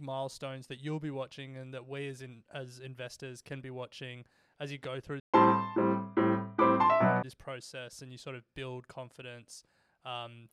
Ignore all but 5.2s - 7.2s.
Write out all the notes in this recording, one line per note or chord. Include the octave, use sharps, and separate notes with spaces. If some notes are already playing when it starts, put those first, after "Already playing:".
A2 G3 C4 A5 C6
A2 G3 C4
A2 G3 C4
A2 G3 C4 B5 D6
A5 C6
E5
B2 F#3 B3